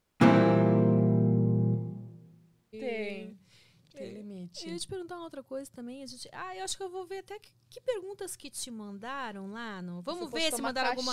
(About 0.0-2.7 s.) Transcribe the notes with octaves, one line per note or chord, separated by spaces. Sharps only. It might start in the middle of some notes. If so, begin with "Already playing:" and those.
A#2 E3 G3 A#3 C4 E4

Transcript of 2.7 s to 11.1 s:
Tem. Tem Eu limite. ia te perguntar uma outra coisa também. A gente... Ah, eu acho que eu vou ver até que, que perguntas que te mandaram lá. No... Vamos ver se mandaram alguma.